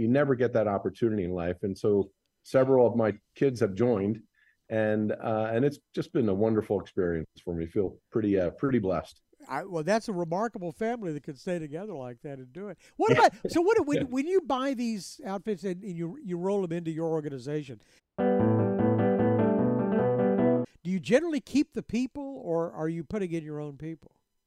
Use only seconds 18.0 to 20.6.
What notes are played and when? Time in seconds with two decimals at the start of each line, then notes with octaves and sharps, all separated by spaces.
18.18 G3 B3
18.39 A2
18.59 G3
18.79 A2 B3
18.99 G3 B3
19.19 A2 B3
19.39 G3 A3 D4
19.59 B2
19.79 G3
19.92 A3
19.98 B2 B3
20.19 G3 B3
20.38 B2 B3 E4